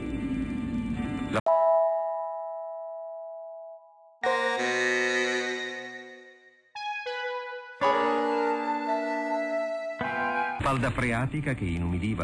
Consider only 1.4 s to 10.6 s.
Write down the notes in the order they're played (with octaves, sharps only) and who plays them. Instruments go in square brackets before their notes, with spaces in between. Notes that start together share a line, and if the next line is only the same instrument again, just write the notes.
[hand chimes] E5 G#5 B5
[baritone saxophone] A#3 [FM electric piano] C5 F#5 [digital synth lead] A#6
[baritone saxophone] B2
[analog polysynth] G#5
B4
[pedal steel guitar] A#3 D4 [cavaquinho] G#4 B5 D6 [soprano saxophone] C#5
[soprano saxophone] A#4 [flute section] B4 A5
[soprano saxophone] E5
[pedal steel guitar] B3 F4 [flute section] G5 G#5 G6